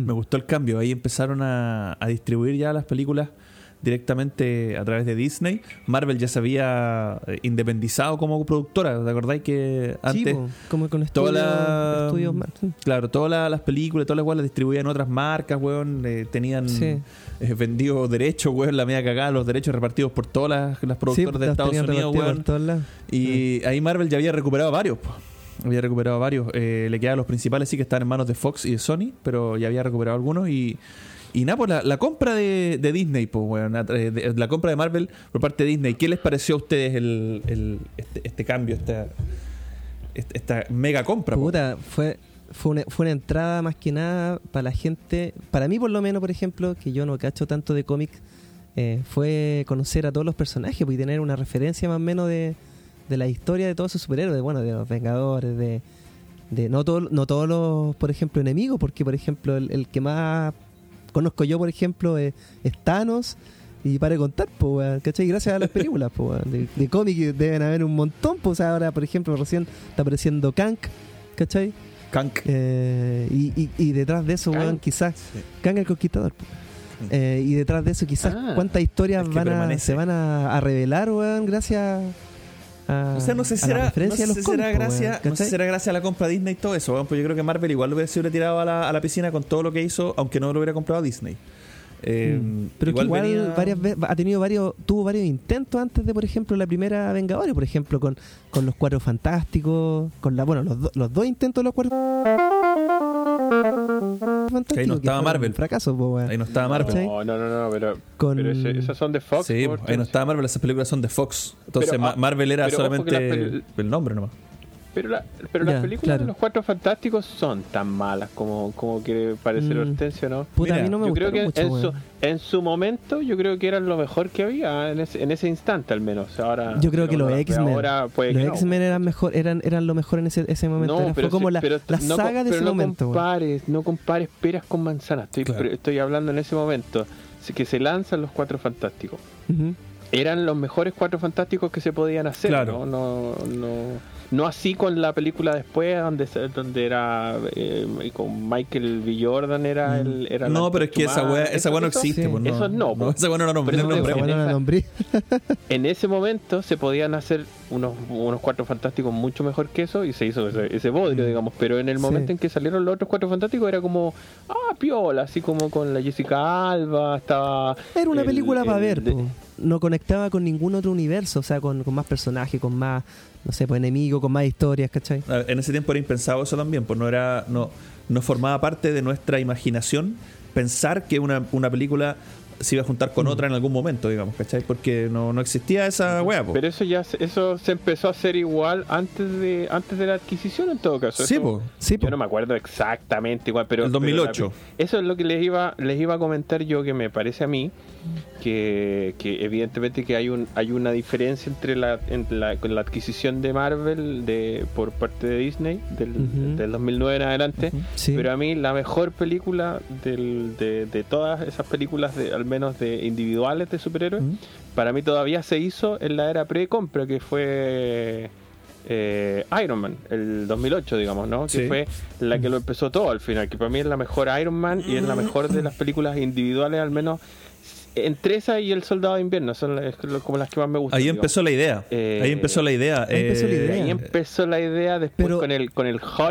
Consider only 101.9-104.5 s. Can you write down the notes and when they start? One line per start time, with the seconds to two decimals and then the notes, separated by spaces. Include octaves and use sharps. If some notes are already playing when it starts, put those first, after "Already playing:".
Already playing: C4
102.25 A3
102.37 F4
102.50 G4
102.62 F4
102.76 D#4
102.88 F4
103.00 D4
103.13 D4
103.25 D4
103.39 C4
103.51 A#3
103.63 A3
103.71 C4
103.76 A#3
103.88 A#3
104.01 G3
104.21 A3
104.26 A#3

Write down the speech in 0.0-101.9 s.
Me gustó el cambio. Ahí empezaron a, a distribuir ya las películas directamente a través de Disney. Marvel ya se había eh, independizado como productora. ¿Te acordáis que antes Sí, como con estudios, sí. claro, todas las, las películas, todas las cuales las distribuían otras marcas, weón, eh, tenían Sí. eh, vendidos derechos, weón, la media cagada, los derechos repartidos por todas las, las productoras pues, de Estados Unidos, weón. Y ahí Marvel ya había recuperado varios, po. Había recuperado varios. Eh, le quedaban los principales, sí que están en manos de Fox y de Sony, pero ya había recuperado algunos. Y, y nada, pues la, compra de, Disney, pues, de- la compra de Marvel por parte de Disney, ¿qué les pareció a ustedes el, este, este cambio, esta, esta mega compra? Puta, fue, fue, una, fue una entrada más que nada para la gente, para mí por lo menos, por ejemplo, que yo no cacho tanto de cómics, eh, fue conocer a todos los personajes pues, y tener una referencia más o menos de, de la historia de todos esos superhéroes, bueno, de los Vengadores, de, de no, todo- no todos los, por ejemplo, enemigos, porque por ejemplo el que más conozco yo, por ejemplo, es, es Thanos. Y para contar, pues, weón, ¿cachai? Gracias a las películas, pues, weón. De, de cómics deben haber un montón, pues, ahora, por ejemplo, recién está apareciendo Kang, ¿cachai? Kank. Eh, y, y, y detrás de eso, Kang. weón, quizás. Sí. Kang el Conquistador. po. Eh, y detrás de eso, quizás, Ah. cuántas historias Es que van a, permanece. se van a, a revelar, weón, gracias a. O sea, no sé si a la será, no sé si será gracia, no a la compra de Disney y todo eso, weón, pues yo creo que Marvel igual lo hubiera, hubiera tirado a la, a la piscina con todo lo que hizo, aunque no lo hubiera comprado Disney. Eh, Mm. Pero que igual venía- varias veces ha tenido varios, tuvo varios intentos antes de, por ejemplo, la primera Vengadores, por ejemplo, con, con los cuatro fantásticos, con la, bueno, los, do- los dos intentos de los cuatro